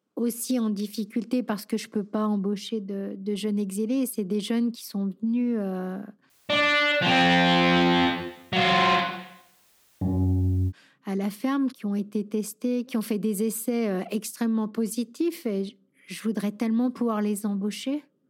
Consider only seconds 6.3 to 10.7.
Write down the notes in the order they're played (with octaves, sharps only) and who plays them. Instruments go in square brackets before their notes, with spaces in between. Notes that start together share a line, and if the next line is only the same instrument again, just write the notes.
[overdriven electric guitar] D4
F3 C4
F#3 F4
[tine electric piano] F#2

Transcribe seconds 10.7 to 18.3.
à la ferme, qui ont été testés, qui ont fait des essais euh, extrêmement positifs je voudrais tellement pouvoir les embaucher.